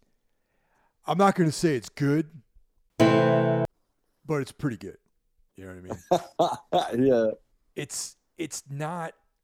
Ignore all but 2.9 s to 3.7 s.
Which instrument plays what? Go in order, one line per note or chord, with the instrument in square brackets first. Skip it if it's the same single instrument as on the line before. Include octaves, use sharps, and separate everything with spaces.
[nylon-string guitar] C3 E3 A3 C4 E4